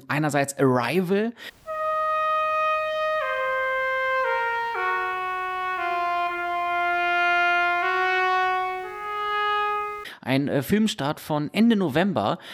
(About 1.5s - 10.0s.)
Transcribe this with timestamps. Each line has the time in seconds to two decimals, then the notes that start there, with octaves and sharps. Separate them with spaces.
1.68 D#5
3.22 C5
4.25 A#4
4.75 F#4
5.78 F4
6.29 F4
7.83 F#4
8.85 G#4